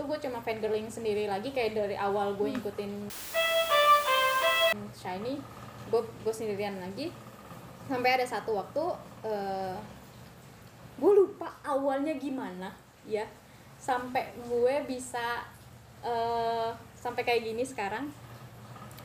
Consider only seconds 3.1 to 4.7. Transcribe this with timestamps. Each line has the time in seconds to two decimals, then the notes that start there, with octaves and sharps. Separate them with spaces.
3.35 E5
3.70 D5
4.06 C5
4.42 E5